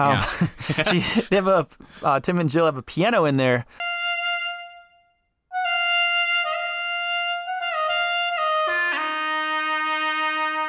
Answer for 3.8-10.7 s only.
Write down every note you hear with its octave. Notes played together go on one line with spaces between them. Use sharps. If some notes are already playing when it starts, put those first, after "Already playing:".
Already playing: F5
F#5
F5
D#5
F5
F#5
F5
D#5
F5
F5
D#5
F4
C#4
D#4